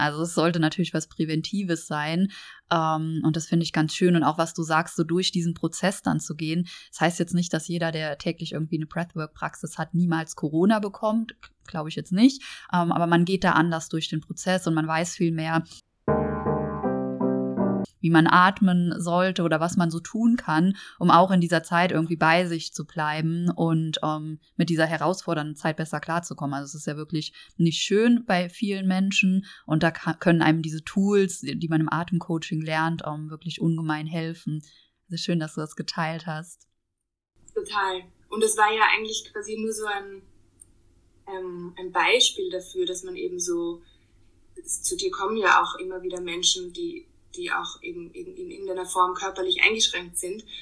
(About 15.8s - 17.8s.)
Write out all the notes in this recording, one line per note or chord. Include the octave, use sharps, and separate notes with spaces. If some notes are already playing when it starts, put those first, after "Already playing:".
D#2 D3 G#3
D#2 D3 G#3
C3 G3 C4 G4
C3 G3 C4 G4
C2 B2 G3 D4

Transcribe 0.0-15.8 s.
Also es sollte natürlich was Präventives sein. Ähm, und das finde ich ganz schön. Und auch was du sagst, so durch diesen Prozess dann zu gehen. Das heißt jetzt nicht, dass jeder, der täglich irgendwie eine Breathwork-Praxis hat, niemals Corona bekommt glaube ich jetzt nicht. Ähm, aber man geht da anders durch den Prozess und man weiß viel mehr,